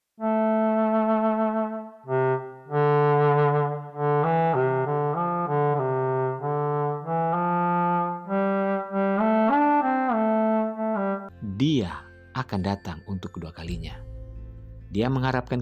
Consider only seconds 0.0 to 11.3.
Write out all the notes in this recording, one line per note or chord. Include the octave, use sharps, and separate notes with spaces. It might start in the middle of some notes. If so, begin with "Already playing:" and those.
A3
C3
D3
D3
E3
C3
D3
F3
D3
D3
C3
D3
E3
F3
G3
G3
A3
D4
C4
A3
A3
G3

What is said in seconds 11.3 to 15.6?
dia akan datang untuk kedua kalinya. Dia mengharapkan